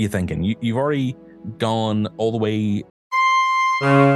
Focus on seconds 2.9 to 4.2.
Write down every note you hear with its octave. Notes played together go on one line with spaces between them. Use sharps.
C6
C#3